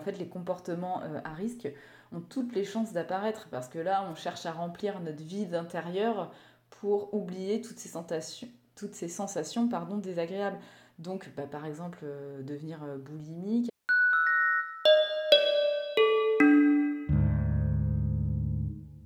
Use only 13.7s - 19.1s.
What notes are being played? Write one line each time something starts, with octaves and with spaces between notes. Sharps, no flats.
F#6
E6
A#6
D#5
D5
A4
D4
D2 G#2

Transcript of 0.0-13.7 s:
fait, les comportements à risque ont toutes les chances d'apparaître parce que là, on cherche à remplir notre vide intérieur pour oublier toutes ces sensations, toutes ces sensations pardon, désagréables. Donc, bah, par exemple, euh, devenir euh, boulimique,